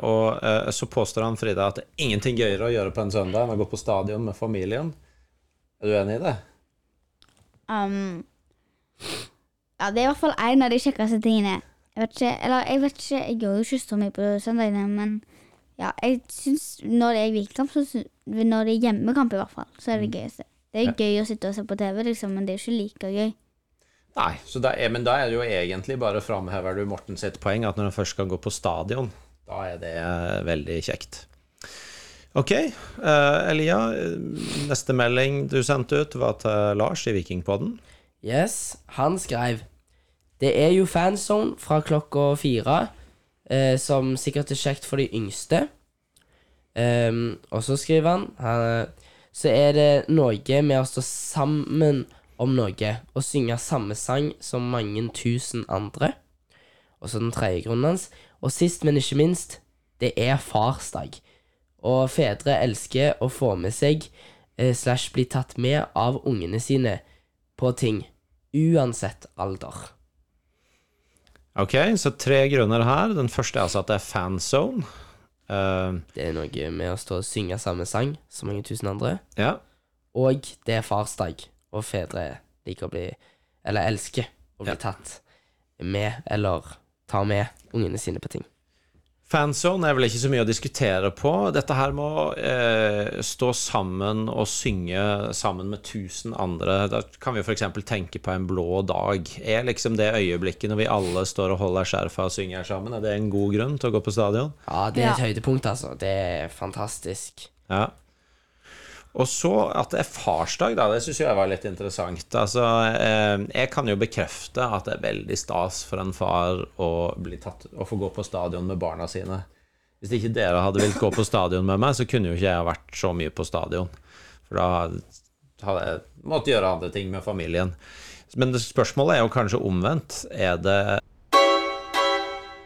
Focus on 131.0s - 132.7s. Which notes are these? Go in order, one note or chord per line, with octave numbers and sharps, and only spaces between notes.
E4 G4 C#5 E5
E4 G4 C#5 E5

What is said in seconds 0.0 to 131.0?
Og uh, så påstår han Frida at det er ingenting gøyere å gjøre på en søndag enn å gå på stadion med familien. Er du enig i det? Um, ja, det er i hvert fall en av de kjekkeste tingene. Jeg vet ikke, eller jeg vet ikke, jeg gjør jo ikke så mye på søndagene, men ja, jeg syns når det er vikingkamp, når det er hjemmekamp i hvert fall, så er det gøyeste. Det er gøy å sitte og se på TV, liksom, men det er ikke like gøy. Nei, er, men da er det jo egentlig bare framhever du Morten sitt poeng, at når han først skal gå på stadion, da er det eh, veldig kjekt. Ok, Uh, Elia, neste melding du sendte ut var til Lars i Vikingpodden. Yes, han skrev Det er jo fanzone fra klokka fire, uh, som sikkert er kjekt for de yngste. Um, og så skriver han, han Så er det noe med å stå sammen om noe og synge samme sang som mange tusen andre. Og så den tredje grunnen hans. Og sist, men ikke minst, det er farsdag. Og fedre elsker å få med seg eh, slash bli tatt med av ungene sine på ting. Uansett alder. Ok, så tre grunner her. Den første er altså at det er fanzone. Uh, Det er noe med å stå og synge samme sang som mange tusen andre. ja, Og det er farsdag, og fedre liker å bli Eller elsker å bli Ja. tatt med, eller ta med ungene sine på ting. Fanzone er vel ikke så mye å diskutere på. Dette her med å eh, stå sammen og synge sammen med tusen andre. Da kan vi f.eks. tenke på en blå dag. Er liksom det øyeblikket når vi alle står og holder skjerfa og synger sammen, er det en god grunn til å gå på stadion? Ja, det er Ja. et høydepunkt, altså. Det er fantastisk. Ja. Og så at det er farsdag, da, det syns jeg var litt interessant. Altså, eh, jeg kan jo bekrefte at det er veldig stas for en far å, tatt, å få gå på stadion med barna sine. Hvis ikke dere hadde villet gå på stadion med meg, så kunne jo ikke jeg vært så mye på stadion. For da hadde jeg måttet gjøre andre ting med familien. Men spørsmålet er jo kanskje omvendt. Er det